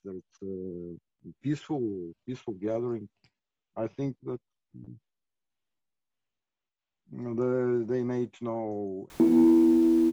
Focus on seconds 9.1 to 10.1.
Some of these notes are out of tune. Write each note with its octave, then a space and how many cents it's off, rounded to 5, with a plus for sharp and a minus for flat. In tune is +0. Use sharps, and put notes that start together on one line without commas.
B3 +0 E4 +0